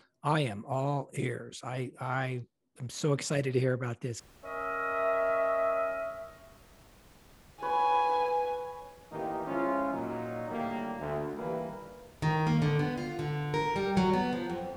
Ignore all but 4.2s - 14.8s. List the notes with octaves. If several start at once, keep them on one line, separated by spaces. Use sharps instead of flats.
C#4 A#4 D#5 E5
B4 C#5 G#5 B5
A1 D#3 E3 A#3 D#4 G4
F3 G#3 C#4 E4 F4
A#2 F#3 D#4
D2 A2 D#3 G3 A#3
D2
D#2 E3 G3 A#3 B4
D#3
A#3
D3
B3
F4
D3
A#4
G3
F#3
B3
F3
F2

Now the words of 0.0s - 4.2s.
I am all ears. I, I am so excited to hear about this.